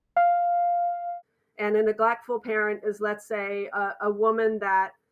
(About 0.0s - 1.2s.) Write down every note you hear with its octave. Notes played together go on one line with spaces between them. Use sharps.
F5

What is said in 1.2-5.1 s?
and a neglectful parent is let's say a, a woman that